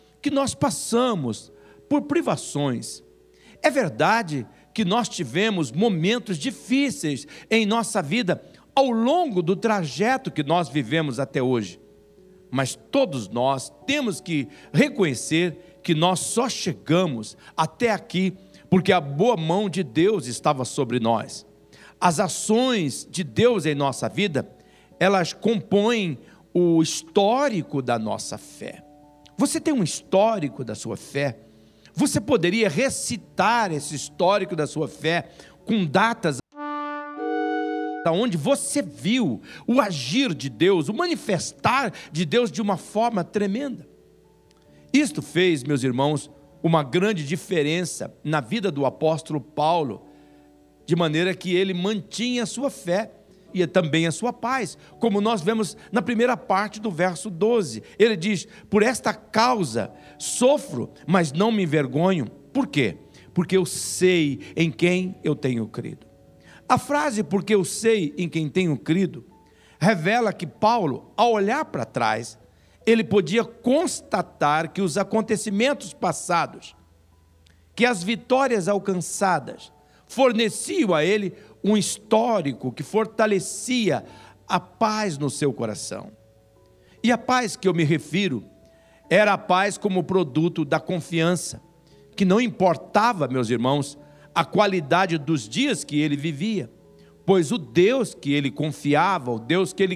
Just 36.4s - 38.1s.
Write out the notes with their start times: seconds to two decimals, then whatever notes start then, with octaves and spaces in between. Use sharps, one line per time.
36.55 D4
37.17 D#4 G#4 A#4 F#5